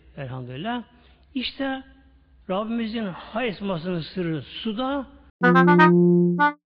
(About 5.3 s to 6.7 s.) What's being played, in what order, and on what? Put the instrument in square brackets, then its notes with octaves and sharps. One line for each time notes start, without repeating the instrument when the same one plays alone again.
[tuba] F3 [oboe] B3
[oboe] C4
D4
D#4
D4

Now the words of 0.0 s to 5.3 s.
Elhamdülillah. İşte Rabbimizin hay esmasının sırrı suda,